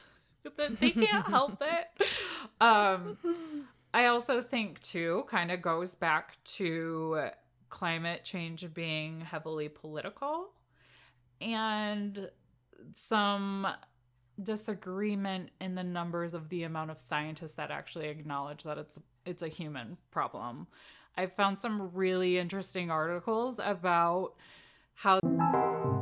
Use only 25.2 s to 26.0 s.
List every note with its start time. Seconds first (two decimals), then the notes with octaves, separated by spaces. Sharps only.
25.23 E3 C4
25.39 G#5 A5 B5 E6
25.53 G4 A#4 D#5 F#5 C6
25.84 G#2 C3